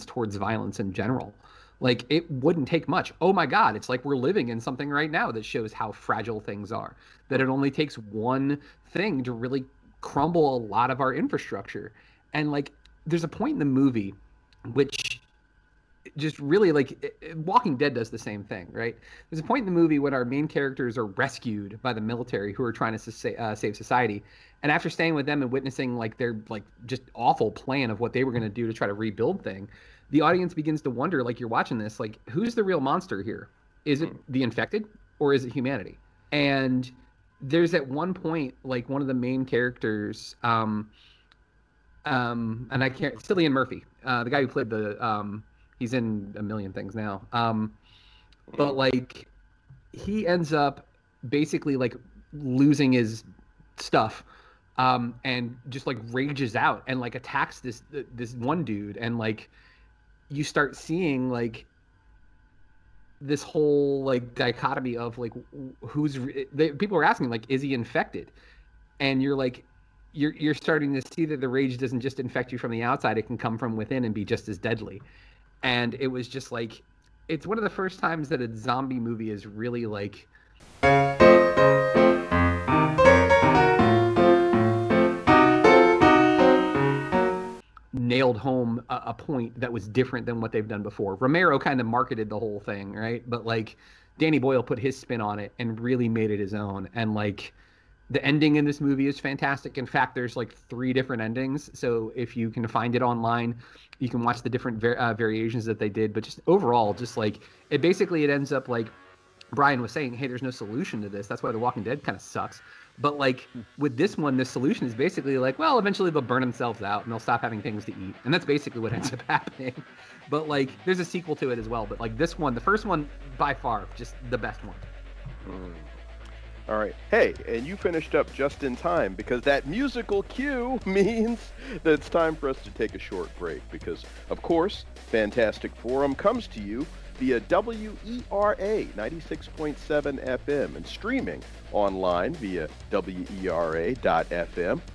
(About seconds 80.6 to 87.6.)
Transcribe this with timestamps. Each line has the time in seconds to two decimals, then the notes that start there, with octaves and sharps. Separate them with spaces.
80.83 C#3 C#5 F5
81.20 F3 A3 C4 C5 D#5
81.57 C#3 C5 D#5
81.94 F3 A3 C4
82.31 F2
82.68 C3 D#3
82.98 C5
83.04 F2 A#4 C#5
83.30 A#4 C#5
83.42 C3 D#3
83.55 F#4 A#4
83.79 A2 F4
84.16 F3 A3 C4 F4
84.53 A2
84.90 F3 A3 C4
85.27 C3 D#4 F#4
85.64 F#3 C4 F4 A4
86.01 C3 D#4 F#4
86.38 F#3 C4
86.75 C#3
87.12 F#3 A#3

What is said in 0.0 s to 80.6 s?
towards violence in general. Like it wouldn't take much. Oh my god it's like we're living in something right now that shows how fragile things are that it only takes one thing to really crumble a lot of our infrastructure. And like, there's a point in the movie which just really like Walking Dead does the same thing, right? There's a point in the movie when our main characters are rescued by the military who are trying to uh, save society, and after staying with them and witnessing like their like just awful plan of what they were going to do to try to rebuild thing, the audience begins to wonder, like you're watching this, like who's the real monster here? is it the infected or is it humanity? And there's at one point like one of the main characters um um and I can't Cillian Murphy, uh the guy who played the um he's in a million things now. Um but like he ends up basically like losing his stuff um and just like rages out and like attacks this this one dude and like you start seeing like this whole like dichotomy of like who's they, people are asking like is he infected? And you're like you're you're starting to see that the rage doesn't just infect you from the outside it can come from within and be just as deadly. And it was just like it's one of the first times that a zombie movie is really like